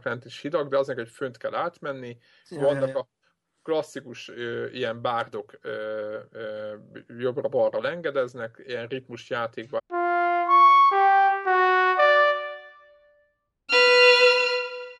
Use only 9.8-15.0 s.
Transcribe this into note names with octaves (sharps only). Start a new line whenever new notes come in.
F4
C#6
G4
F#4
D5
B4 F6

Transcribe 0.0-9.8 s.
lent is hidak, de azért, hogy fönt kell átmenni. Ja, vannak a klasszikus ö, ilyen bárdok jobbra-balra lengedeznek, ilyen ritmus játékba